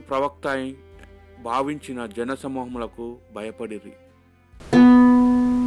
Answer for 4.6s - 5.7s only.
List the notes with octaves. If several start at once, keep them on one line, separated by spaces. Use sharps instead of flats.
B3